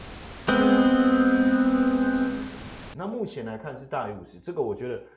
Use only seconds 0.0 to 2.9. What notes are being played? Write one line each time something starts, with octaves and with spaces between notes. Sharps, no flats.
G#3 B3 C4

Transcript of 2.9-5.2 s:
那目前来看是大于五十，这个我觉得